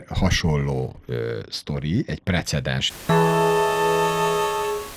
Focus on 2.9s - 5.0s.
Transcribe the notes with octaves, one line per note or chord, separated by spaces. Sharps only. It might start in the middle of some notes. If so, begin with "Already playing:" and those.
E3 G#4 A4 C#5 D#5 A5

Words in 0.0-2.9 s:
hasonló ö, sztori, egy precedens